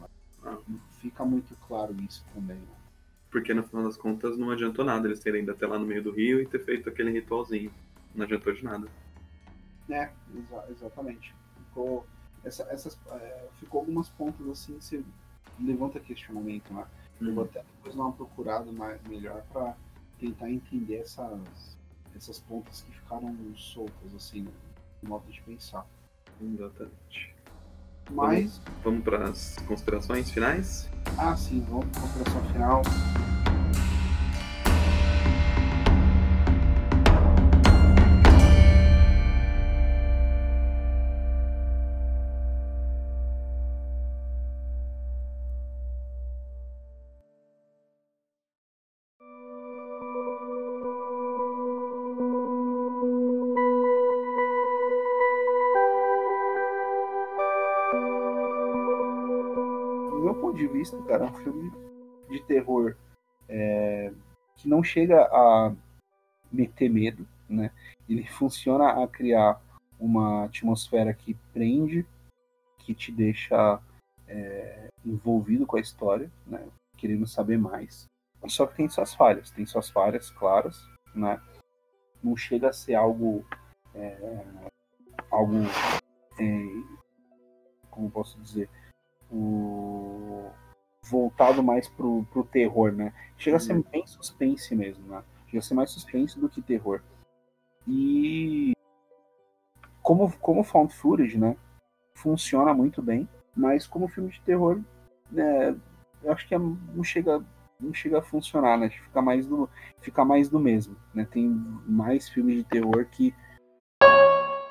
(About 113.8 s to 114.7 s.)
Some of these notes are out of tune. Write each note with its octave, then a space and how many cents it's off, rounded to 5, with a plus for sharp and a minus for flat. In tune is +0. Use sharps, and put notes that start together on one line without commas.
C#5 -10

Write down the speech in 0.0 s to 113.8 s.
Né? Ah. Fica muito claro isso também. Né? Porque no final das contas não adiantou nada eles terem ido até lá no meio do rio e ter feito aquele ritualzinho. Não adiantou de nada. É, exa exatamente. Ficou, essa, essas, é, ficou algumas pontas assim que você levanta questionamento, né? Eu vou até depois dar uma procurada mais, melhor para tentar entender essas, essas pontas que ficaram soltas, assim, no, no modo de pensar. Exatamente. Mas. Vamos, vamos para as considerações finais? Ah, sim, vamos para a consideração final. De vista, cara, é um filme de terror é, que não chega a meter medo, né? Ele funciona a criar uma atmosfera que prende, que te deixa é, envolvido com a história, né? Querendo saber mais. Só que tem suas falhas, tem suas falhas claras, né? Não chega a ser algo é, algo é, como posso dizer o voltado mais pro, pro terror, né? Chega a ser bem suspense mesmo, né? Chega a ser mais suspense do que terror. E como, como found footage, né? Funciona muito bem, mas como filme de terror, né, eu acho que é, não chega não chega a funcionar, né? Fica mais do fica mais do mesmo, né? Tem mais filmes de terror que